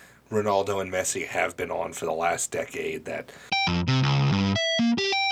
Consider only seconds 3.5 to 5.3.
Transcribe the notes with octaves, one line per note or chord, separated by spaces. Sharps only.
G5
F2
C3
C#2
G2
E5
A#3
G4
G5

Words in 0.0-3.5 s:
Ronaldo and Messi have been on for the last decade, that,